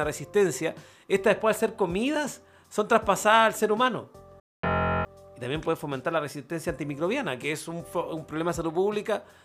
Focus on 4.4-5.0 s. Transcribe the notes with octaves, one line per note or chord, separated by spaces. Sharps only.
F1